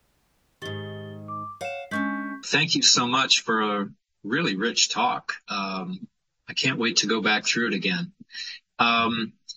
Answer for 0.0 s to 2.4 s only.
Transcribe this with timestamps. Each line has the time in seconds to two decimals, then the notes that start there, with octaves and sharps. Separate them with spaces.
0.62 G#2 D#3 G4 A6 G7
1.28 D6
1.61 C#5 F5 F#5 E7
1.91 G#3 C#4 D4 C#6 G6 B6